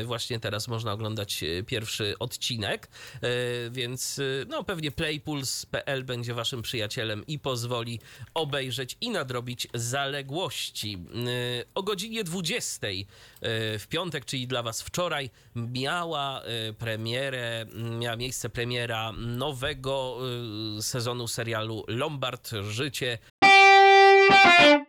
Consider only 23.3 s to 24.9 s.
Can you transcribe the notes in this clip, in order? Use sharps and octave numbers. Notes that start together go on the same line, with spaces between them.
G4
G4
F4
D4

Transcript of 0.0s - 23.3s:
Właśnie teraz można oglądać y, pierwszy odcinek, więc no pewnie playpuls.pl będzie Waszym przyjacielem i pozwoli obejrzeć i nadrobić zaległości. O godzinie 20 y, w piątek, czyli dla Was wczoraj, miała premierę, miała miejsce premiera nowego sezonu serialu Lombard Życie